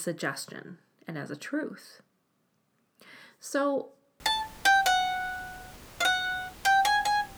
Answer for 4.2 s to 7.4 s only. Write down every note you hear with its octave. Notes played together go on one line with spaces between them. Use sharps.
A5
G5
F#5
F5
F#5
G5
G#5
G#5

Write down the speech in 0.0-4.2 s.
suggestion and as a truth. So,